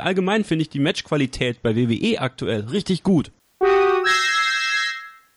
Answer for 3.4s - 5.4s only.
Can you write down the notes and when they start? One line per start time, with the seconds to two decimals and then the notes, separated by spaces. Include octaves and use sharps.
3.61 F#4 G4 D#6
4.03 E6 G6 G#6 A#6 C7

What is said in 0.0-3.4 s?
Allgemein finde ich die Matchqualität bei WWE aktuell richtig gut.